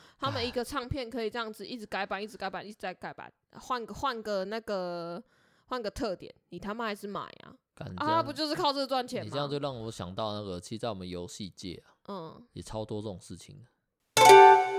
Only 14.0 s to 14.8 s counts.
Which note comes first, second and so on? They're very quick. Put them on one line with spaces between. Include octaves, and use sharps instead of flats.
A4 C5 F#5 G4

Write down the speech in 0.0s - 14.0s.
他们一个唱片可以这样子一直改版，一直改版，一直在改版，换个换个那个换个特点，你他妈还是买啊？啊，不就是靠这赚钱吗？你这样就让我想到那个，其实在我们游戏界啊，嗯，也超多这种事情的。